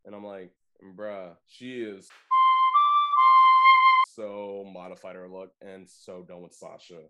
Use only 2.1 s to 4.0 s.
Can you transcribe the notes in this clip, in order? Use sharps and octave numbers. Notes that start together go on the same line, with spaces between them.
C6
D6
C6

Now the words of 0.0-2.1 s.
And I'm like, bruh, she is